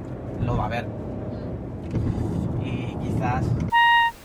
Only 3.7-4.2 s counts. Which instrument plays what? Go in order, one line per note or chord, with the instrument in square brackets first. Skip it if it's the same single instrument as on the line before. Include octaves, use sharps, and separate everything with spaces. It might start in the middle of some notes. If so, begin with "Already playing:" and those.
[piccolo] A#5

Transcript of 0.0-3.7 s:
lo va a ver. Quizás